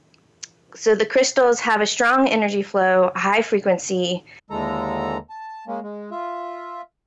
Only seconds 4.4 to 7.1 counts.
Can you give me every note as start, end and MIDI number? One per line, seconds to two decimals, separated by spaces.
4.50 5.17 39
4.50 5.17 50
4.50 5.17 52
4.50 5.17 56
4.50 5.17 69
4.50 5.17 82
5.30 5.65 81
5.67 5.80 56
5.67 5.80 58
5.67 5.80 61
5.83 6.10 56
6.11 6.81 65
6.11 6.81 76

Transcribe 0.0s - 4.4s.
so the crystals have a strong energy flow, high frequency,